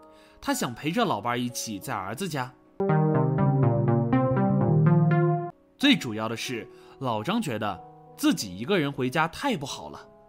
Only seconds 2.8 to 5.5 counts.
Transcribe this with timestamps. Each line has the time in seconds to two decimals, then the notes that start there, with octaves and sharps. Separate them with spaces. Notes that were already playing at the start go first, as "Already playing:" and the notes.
Already playing: G3
2.89 D#3
3.14 C3
3.38 C#3 G3
3.63 A#2
3.75 C#3
3.88 A#2
4.13 C3 C4
4.30 C3
4.36 G3
4.49 C#3
4.61 A#2
4.68 D#3
4.86 F3
5.11 F4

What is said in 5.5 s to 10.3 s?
最主要的是，老张觉得自己一个人回家太不好了，